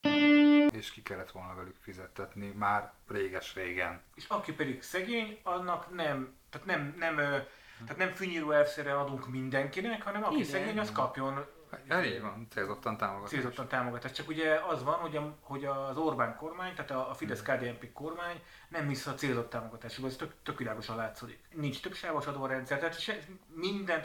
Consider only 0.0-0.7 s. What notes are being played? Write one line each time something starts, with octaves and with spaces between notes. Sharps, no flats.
D4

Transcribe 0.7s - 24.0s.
és ki kellett volna velük fizettetni már réges-régen. És aki pedig szegény, annak nem, tehát nem, nem, tehát nem fűnyíró elvszerre adunk mindenkinek, hanem aki Igen. szegény, az kapjon Elég van, célzottan támogatás. célzottan támogatást. Csak ugye az van, hogy, a, hogy az Orbán kormány, tehát a, a Fidesz-KDNP kormány nem vissza a célzott támogatásba, ez tök, tök világosan látszik. Nincs többsávos adórendszer, tehát se, mindent,